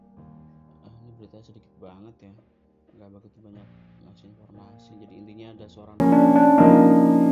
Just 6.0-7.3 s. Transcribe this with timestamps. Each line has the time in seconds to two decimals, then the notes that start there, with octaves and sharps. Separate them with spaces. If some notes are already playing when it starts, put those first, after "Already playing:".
Already playing: C#3 F3 A#3 C#4
6.12 D4
6.35 D4
6.58 C#3 F3 A#3 D#4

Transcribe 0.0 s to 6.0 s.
ah, ini berita sedikit banget ya, nggak begitu banyak ngasih informasi. Jadi intinya ada seorang